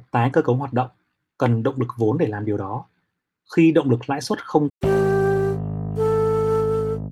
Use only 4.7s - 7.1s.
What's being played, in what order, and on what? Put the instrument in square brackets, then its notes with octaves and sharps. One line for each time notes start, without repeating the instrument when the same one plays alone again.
[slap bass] G#1 [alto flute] G4
[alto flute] A4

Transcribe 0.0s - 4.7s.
tái cơ cấu hoạt động cần động lực vốn để làm điều đó. Khi động lực lãi suất không